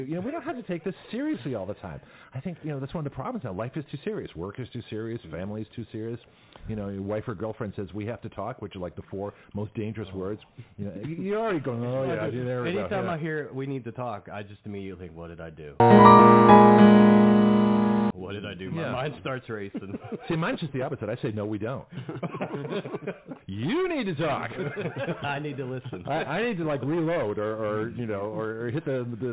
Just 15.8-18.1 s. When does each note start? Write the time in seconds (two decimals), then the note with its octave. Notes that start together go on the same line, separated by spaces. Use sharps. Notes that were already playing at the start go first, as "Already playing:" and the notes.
Already playing: A#2 F#5 A#5
15.90 G#3
15.98 B5
16.05 A#5 D6
16.19 A#2
16.49 G#3 G#5 B5
16.78 G#3